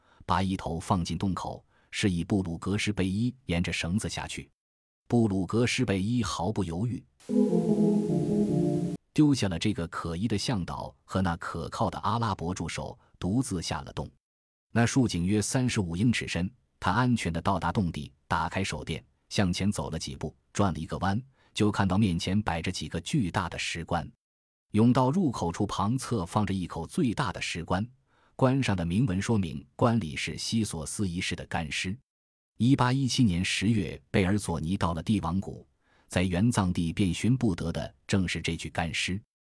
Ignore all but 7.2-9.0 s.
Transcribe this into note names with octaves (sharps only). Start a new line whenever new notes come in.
G#3 B3
F3 A3
E3 G#3
D3 F3
E3 G#3
D3 F3